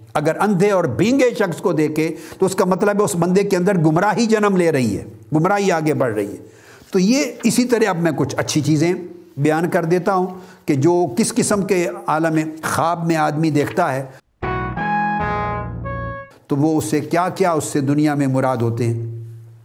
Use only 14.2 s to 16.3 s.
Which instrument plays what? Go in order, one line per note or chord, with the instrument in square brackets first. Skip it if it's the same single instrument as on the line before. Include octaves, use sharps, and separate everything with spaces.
[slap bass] B1 A2 E3 [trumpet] F#4
[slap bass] E3 F3 G#3 [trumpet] G#5
[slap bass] A#1 E2 [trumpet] G#3
[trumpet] C#5